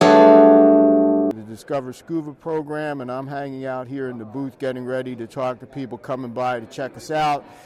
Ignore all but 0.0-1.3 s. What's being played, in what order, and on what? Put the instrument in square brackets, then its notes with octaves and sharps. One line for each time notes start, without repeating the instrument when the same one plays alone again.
[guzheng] G2 F#3 A3 G#4 A4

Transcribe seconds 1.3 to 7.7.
the Discover Scuba program, and I'm hanging out here in the booth getting ready to talk to people coming by to check us out